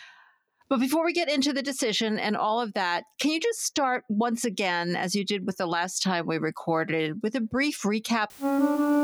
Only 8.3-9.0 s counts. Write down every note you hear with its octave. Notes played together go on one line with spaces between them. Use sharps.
C#4
D4
D4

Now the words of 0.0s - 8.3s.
But before we get into the decision and all of that, can you just start once again, as you did with the last time we recorded, with a brief recap